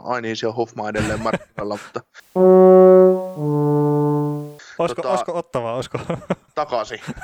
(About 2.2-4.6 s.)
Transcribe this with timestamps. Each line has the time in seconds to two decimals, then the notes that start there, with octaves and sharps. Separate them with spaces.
2.36 F#3
3.38 D3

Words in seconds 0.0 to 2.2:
Ai niin, siellä Hoffman edelleen markkinoilla, mutta